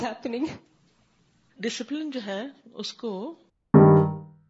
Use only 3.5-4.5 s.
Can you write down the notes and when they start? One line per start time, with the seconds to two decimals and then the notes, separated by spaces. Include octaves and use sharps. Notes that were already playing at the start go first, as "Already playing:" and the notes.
3.74 G2 D#3 G3